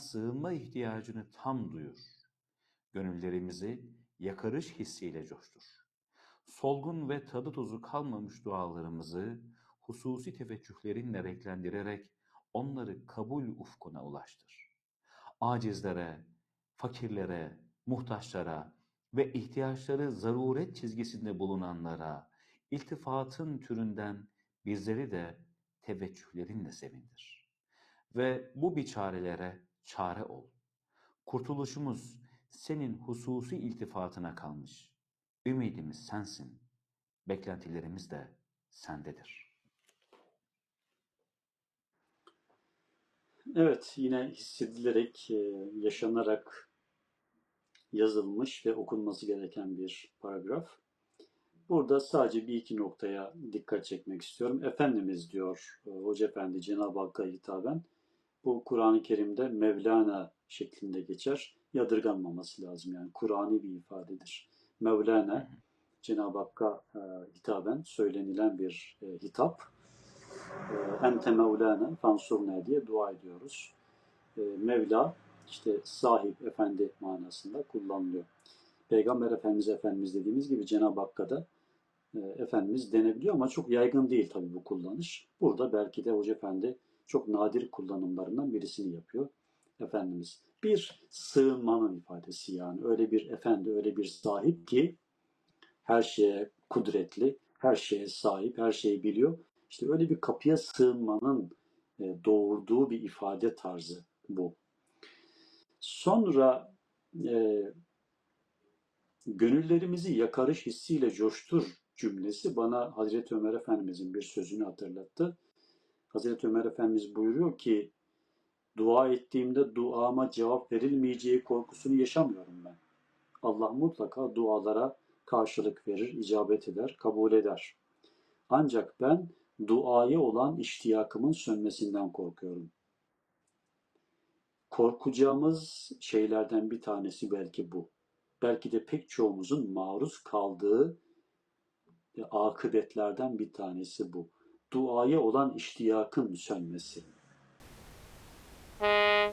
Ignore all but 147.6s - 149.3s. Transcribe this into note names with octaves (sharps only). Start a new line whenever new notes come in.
G#3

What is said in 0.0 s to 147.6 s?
sığınma ihtiyacını tam duyur. Gönüllerimizi yakarış hissiyle coştur. Solgun ve tadı tuzu kalmamış dualarımızı hususi teveccühlerinle renklendirerek onları kabul ufkuna ulaştır. Acizlere, fakirlere, muhtaçlara ve ihtiyaçları zaruret çizgisinde bulunanlara iltifatın türünden bizleri de teveccühlerinle sevindir. Ve bu biçarelere çare ol. Kurtuluşumuz senin hususi iltifatına kalmış. Ümidimiz sensin. Beklentilerimiz de sendedir. Evet, yine hissedilerek, e, yaşanarak yazılmış ve okunması gereken bir paragraf. Burada sadece bir iki noktaya dikkat çekmek istiyorum. Efendimiz diyor e, Hoca Efendi Cenab-ı Hakk'a hitaben. Bu Kur'an-ı Kerim'de Mevlana şeklinde geçer. Yadırganmaması lazım yani Kur'an'i bir ifadedir. Mevlana Cenab-ı Hakk'a e, hitaben söylenilen bir e, hitap. Ente Mevlana fansurna diye dua ediyoruz. Mevla işte sahip, efendi manasında kullanılıyor. Peygamber Efendimiz Efendimiz dediğimiz gibi Cenab-ı Hakk'a da e, Efendimiz denebiliyor ama çok yaygın değil tabii bu kullanış. Burada belki de Hoca Efendi çok nadir kullanımlarından birisini yapıyor Efendimiz. Bir sığınmanın ifadesi yani öyle bir efendi, öyle bir sahip ki her şeye kudretli, her şeye sahip, her şeyi biliyor. İşte öyle bir kapıya sığınmanın e, doğurduğu bir ifade tarzı bu. Sonra e, gönüllerimizi yakarış hissiyle coştur cümlesi bana Hazreti Ömer Efendimizin bir sözünü hatırlattı. Hazreti Ömer Efendimiz buyuruyor ki dua ettiğimde duama cevap verilmeyeceği korkusunu yaşamıyorum ben. Allah mutlaka dualara karşılık verir, icabet eder, kabul eder. Ancak ben duaya olan iştiyakımın sönmesinden korkuyorum. Korkacağımız şeylerden bir tanesi belki bu. Belki de pek çoğumuzun maruz kaldığı e, akıbetlerden bir tanesi bu. Duaya olan iştiyakın sönmesi.